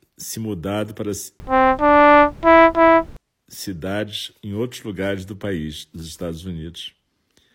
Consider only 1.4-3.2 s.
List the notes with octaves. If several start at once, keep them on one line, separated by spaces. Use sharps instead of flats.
C4
D4
E4
E4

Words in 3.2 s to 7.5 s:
cidades em outros lugares do país, dos Estados Unidos.